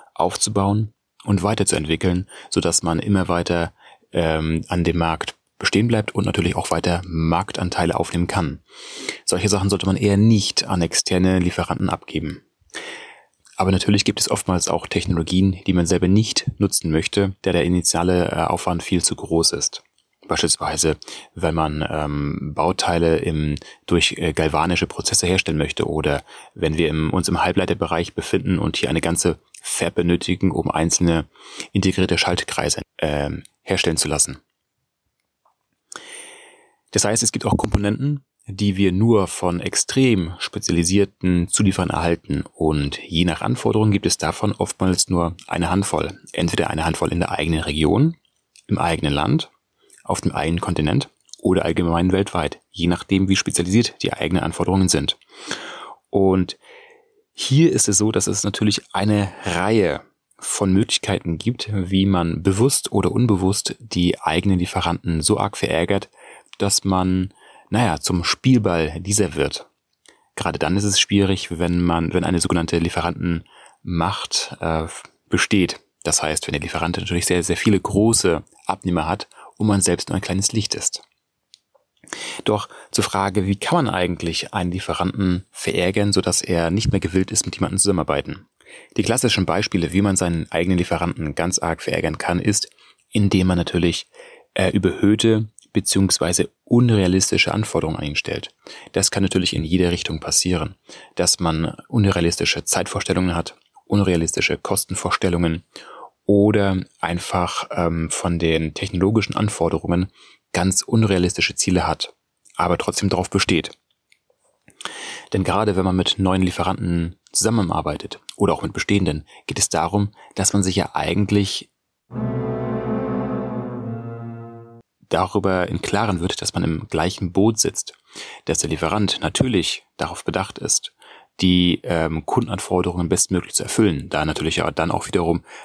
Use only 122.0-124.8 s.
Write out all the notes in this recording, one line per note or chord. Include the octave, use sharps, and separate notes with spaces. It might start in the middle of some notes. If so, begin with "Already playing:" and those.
C2 B2 A3 C4
A#2